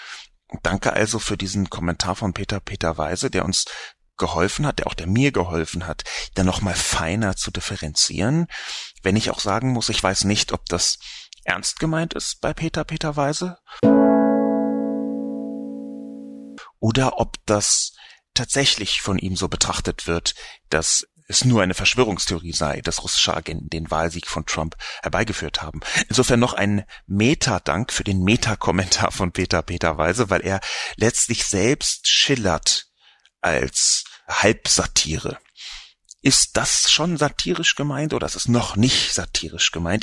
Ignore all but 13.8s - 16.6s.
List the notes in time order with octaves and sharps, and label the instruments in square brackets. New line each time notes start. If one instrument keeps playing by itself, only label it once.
[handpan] A3 C#4 B4